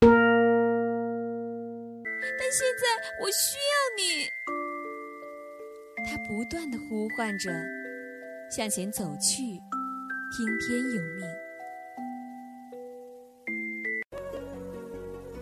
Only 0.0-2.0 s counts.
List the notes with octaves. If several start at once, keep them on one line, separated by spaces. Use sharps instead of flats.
A#3 A#4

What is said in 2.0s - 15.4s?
但现在我需要你。”他不断的呼唤着，向前走去，听天由命。